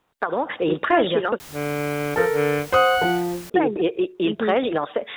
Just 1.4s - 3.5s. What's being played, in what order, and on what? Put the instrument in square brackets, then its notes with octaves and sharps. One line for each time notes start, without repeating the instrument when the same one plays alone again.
[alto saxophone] D3
[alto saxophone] F3 [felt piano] A4 A#4
[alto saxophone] D3
[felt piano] C5 D#6 [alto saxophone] F#5
[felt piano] F3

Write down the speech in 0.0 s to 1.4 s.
Pardon Et il, prêche, bien sûr.